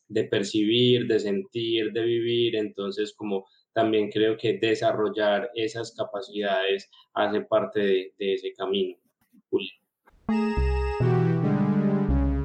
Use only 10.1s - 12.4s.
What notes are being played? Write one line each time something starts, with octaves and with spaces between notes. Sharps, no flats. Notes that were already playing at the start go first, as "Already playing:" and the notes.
A3 G#4 A#5 E7
C2
B2 E3 F#4 G4
D3 G3 G#3
C2 C#3